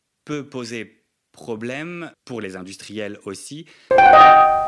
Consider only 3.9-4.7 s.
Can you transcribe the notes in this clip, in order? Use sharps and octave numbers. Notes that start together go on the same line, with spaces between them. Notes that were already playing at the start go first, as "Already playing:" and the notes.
C5
G5
F#5
D#5
G5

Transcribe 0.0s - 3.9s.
peut poser problème pour les industriels aussi,